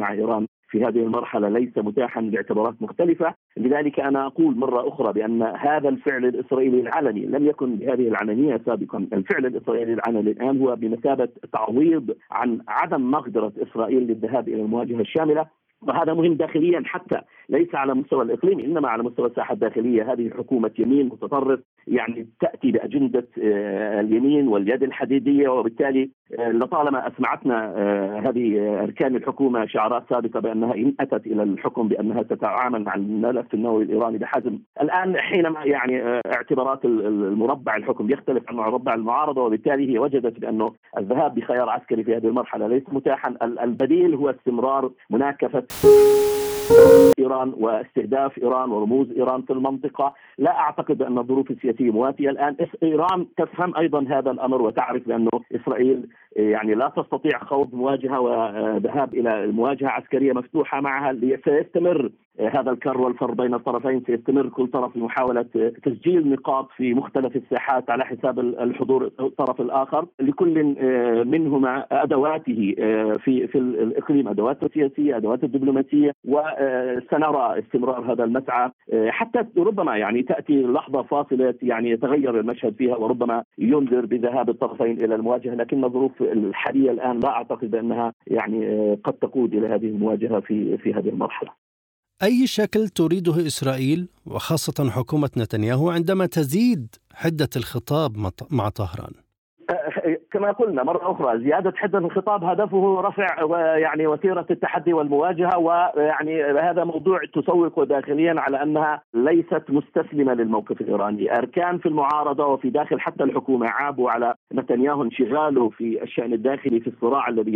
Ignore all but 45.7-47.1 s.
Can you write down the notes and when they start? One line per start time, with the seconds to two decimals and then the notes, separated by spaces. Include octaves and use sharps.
45.83 G#4
46.70 A#4
46.78 C5
46.85 A#4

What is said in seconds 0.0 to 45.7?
مع إيران في هذه المرحلة ليس متاحا لاعتبارات مختلفة، لذلك أنا أقول مرة أخرى بأن هذا الفعل الإسرائيلي العلني لم يكن بهذه العلنيه سابقا، الفعل الإسرائيلي العلني الآن هو بمثابة تعويض عن عدم مقدره إسرائيل للذهاب إلى المواجهة الشاملة. وهذا مهم داخليا حتى ليس على مستوى الإقليم إنما على مستوى الساحة الداخلية. هذه حكومة يمين متطرف يعني تأتي بأجندة آه، اليمين واليد الحديدية وبالتالي آه، لطالما أسمعتنا آه، هذه أركان الحكومة شعارات سابقة بأنها إن أتت إلى الحكم بأنها تتعامل مع الملف النووي الإيراني بحزم، الآن حينما يعني اعتبارات المربع الحكم يختلف عن مربع المعارضة وبالتالي هي وجدت بأنه الذهاب بخيار عسكري في هذه المرحلة ليس متاحا، البديل هو استمرار مناكفة